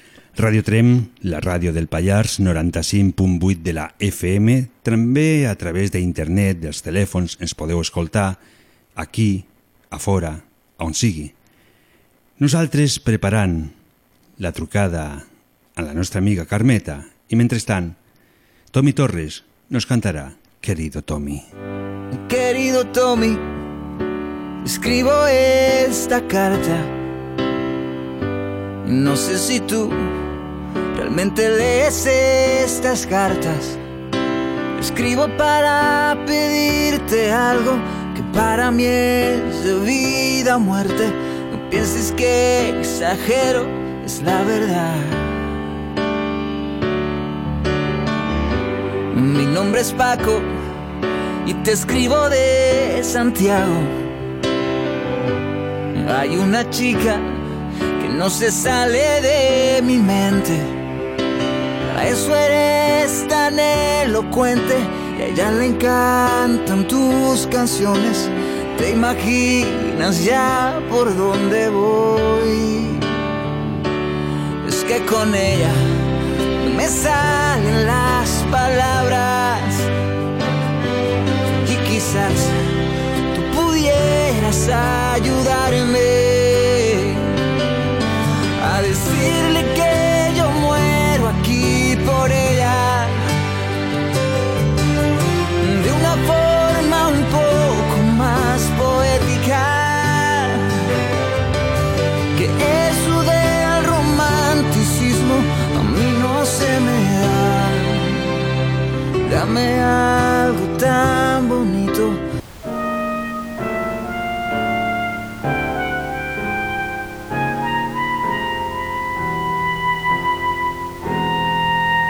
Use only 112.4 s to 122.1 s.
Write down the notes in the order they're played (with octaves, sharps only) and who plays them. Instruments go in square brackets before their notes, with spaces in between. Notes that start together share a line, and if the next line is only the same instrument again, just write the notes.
[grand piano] D3 F#3 A#3 [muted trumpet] D#5
[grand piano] C2 A#2 F#3 A3 [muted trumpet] E5
[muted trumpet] F5
[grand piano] A2 F#3 A3 D4
[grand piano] D2 D3 G3 C4 E4 [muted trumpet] G5
[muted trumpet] F#5
G5
[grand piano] G#2 F3 G#3
[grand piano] C#3 F3 A#3 D#4 [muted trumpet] G#5
[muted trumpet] A#5
B5
[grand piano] F2 C3 F3 G#3 [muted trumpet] A#5
[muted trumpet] B5
[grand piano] E2 B2 G3
F2 C3 F3
[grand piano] E2 B2 G#3 C4 [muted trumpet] A#5